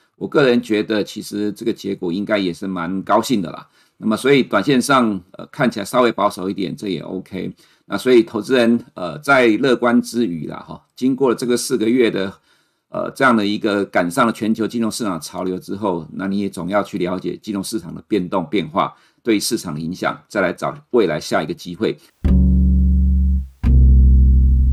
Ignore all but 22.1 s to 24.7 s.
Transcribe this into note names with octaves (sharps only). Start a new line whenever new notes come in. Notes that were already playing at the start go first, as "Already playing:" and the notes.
C#2 F#3
D#1 C2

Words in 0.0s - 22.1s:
我个人觉得其实这个结果应该也是蛮高兴的啦。那么所以短线上，呃，看起来稍微保守一点，这也 OK。那所以投资人呃在乐观之余啦哈，经过了这个四个月的呃这样的一个赶上了全球金融市场潮流之后，那你也总要去了解金融市场的变动变化对市场的影响，再来找未来下一个机会。